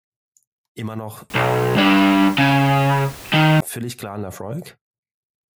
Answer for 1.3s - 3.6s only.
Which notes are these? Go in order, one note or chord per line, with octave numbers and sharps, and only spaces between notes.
B1
G2 D4
C#3
D#3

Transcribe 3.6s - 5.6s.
völlig klar Lafroig.